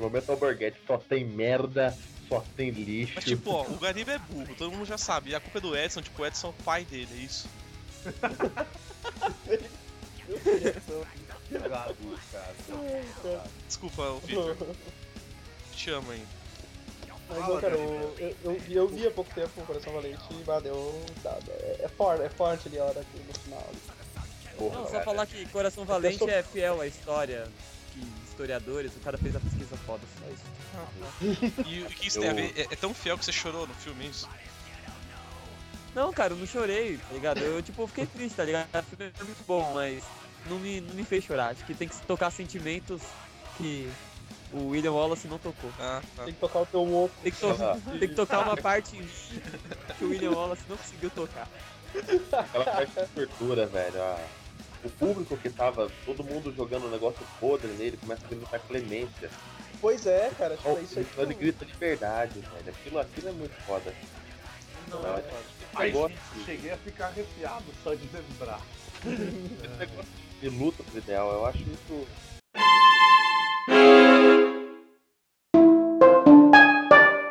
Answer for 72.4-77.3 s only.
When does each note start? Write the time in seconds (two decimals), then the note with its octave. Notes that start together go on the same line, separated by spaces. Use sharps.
72.57 A5 C6
73.68 C4 E4 G#4 C#5 F5
75.54 E4
76.01 C5
76.26 D4
76.53 G#5
76.91 D5